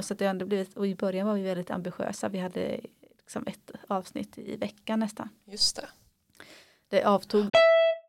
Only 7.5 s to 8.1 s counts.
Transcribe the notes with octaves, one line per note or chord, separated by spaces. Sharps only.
E5